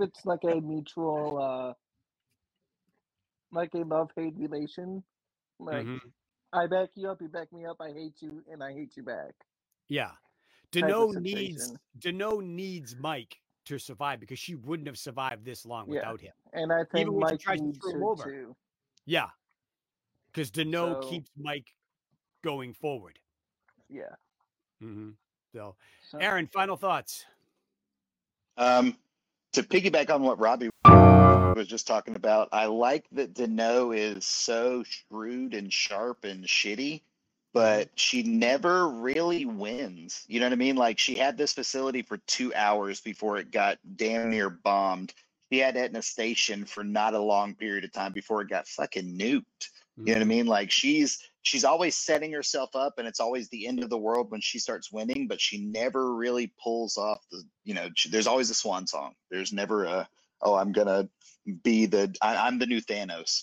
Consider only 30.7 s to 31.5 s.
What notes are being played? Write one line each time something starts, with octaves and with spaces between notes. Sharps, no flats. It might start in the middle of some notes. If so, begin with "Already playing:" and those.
B1 F#2 D6